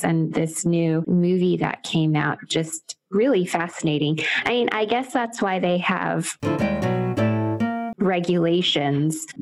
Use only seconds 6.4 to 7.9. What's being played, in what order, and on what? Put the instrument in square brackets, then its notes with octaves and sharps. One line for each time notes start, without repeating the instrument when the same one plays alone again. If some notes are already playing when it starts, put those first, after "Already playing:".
[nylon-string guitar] D3 F3 E4
D#2 G3 G#3 D#5 G5
B2 F#3 G3 F#4
A2 E4 G4 A4 D5 E5
A#3